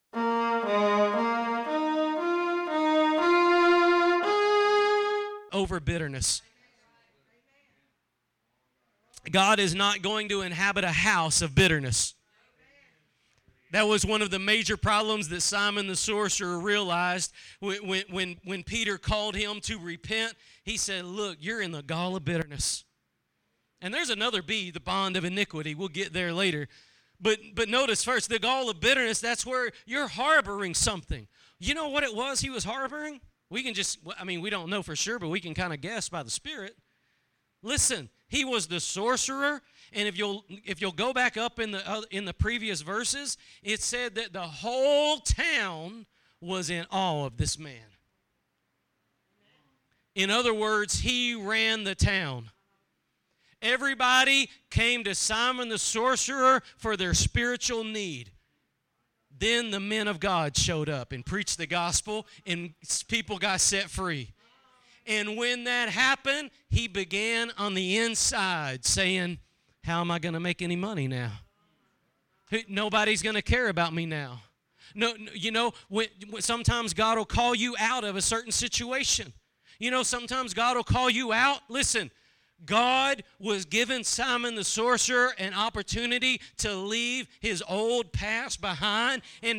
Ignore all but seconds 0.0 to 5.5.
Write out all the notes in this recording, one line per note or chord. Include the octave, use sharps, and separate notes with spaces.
A#3
G#3
A#3
D#4
F4
D#4
F4
G#4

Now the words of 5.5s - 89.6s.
over bitterness. God is not going to inhabit a house of bitterness. That was one of the major problems that Simon the sorcerer realized when, when, when, Peter called him to repent. He said, Look, you're in the gall of bitterness. And there's another B, the bond of iniquity. We'll get there later. But, but notice first, the gall of bitterness, that's where you're harboring something. You know what it was he was harboring? We can just, I mean, we don't know for sure, but we can kind of guess by the Spirit. Listen, he was the sorcerer, and if you'll if you'll go back up in the uh, in the previous verses, it said that the whole town was in awe of this man. In other words, he ran the town. Everybody came to Simon the sorcerer for their spiritual need. Then the men of God showed up and preached the gospel, and people got set free. And when that happened, he began on the inside saying, How am I going to make any money now? Nobody's going to care about me now. No, you know, sometimes God will call you out of a certain situation. You know, sometimes God will call you out. Listen, God was giving Simon the sorcerer an opportunity to leave his old past behind and